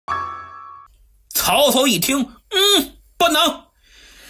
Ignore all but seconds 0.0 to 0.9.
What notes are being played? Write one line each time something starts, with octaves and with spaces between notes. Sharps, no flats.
C#6 D6 E6 G#6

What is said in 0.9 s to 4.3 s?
曹操一听，嗯，不能。